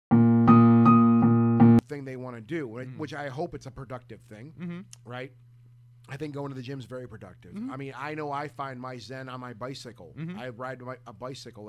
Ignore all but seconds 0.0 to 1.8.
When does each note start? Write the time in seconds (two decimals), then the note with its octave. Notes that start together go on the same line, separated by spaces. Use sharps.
0.11 A#2
0.48 A#2 D#6
0.85 A#2 D#6
1.22 A#2
1.60 A#2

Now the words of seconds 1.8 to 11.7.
thing they want to do, wh- mm. which I hope it's a productive thing, mm-hmm. right? I think going to the gym is very productive. Mm-hmm. I mean, I know I find my zen on my bicycle. Mm-hmm. I ride my, a bicycle